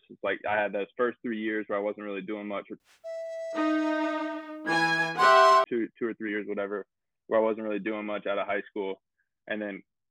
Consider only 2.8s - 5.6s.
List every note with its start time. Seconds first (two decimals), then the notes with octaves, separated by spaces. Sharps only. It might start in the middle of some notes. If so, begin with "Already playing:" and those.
3.04 E5
3.55 D#4
4.67 E3 G#5 G#6
5.18 G4 E5 F#5 C6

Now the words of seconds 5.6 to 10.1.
two, two or three years, whatever, where I wasn't really doing much out of high school, and then